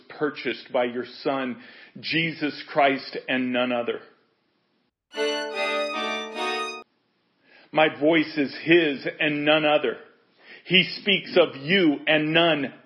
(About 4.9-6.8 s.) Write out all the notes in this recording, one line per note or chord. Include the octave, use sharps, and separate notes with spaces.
A3 D4 A4 F#6
A3 D4 G4 D#6
A3 D#4 F#4 A4 D6
A#3 D#4 F#4 A4 D#6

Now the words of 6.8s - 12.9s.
My voice is his and none other. He speaks of you and none